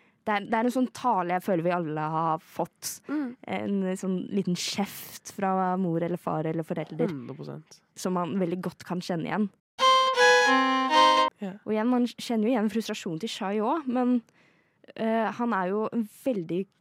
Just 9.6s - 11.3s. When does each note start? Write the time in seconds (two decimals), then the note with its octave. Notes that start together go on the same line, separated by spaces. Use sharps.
9.80 C5
10.15 B4 G#5
10.48 C4
10.90 D#4 C5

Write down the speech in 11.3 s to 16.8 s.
Yeah. Og igjen, man kjenner jo igjen frustrasjonen til Shai òg, men eh, han er jo en veldig